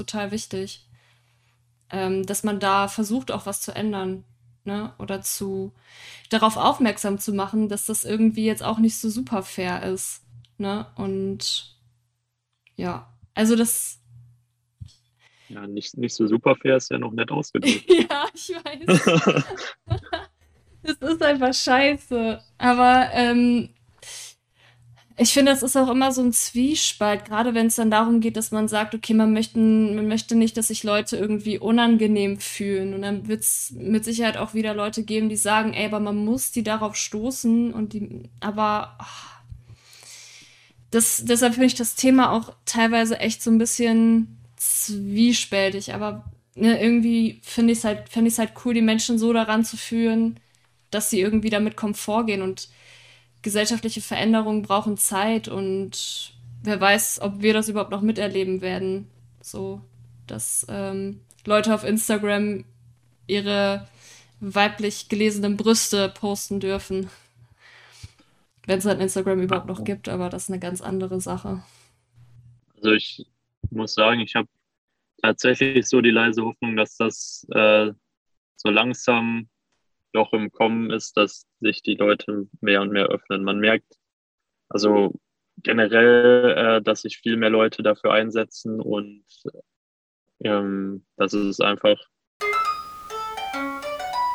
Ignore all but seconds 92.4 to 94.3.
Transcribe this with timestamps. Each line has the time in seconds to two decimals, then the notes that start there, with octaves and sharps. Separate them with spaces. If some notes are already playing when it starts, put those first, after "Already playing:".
92.41 G#4
92.53 E6
92.65 D#6
93.10 A4
93.37 G5
93.53 C#4
93.82 D5
94.00 F#5
94.13 B5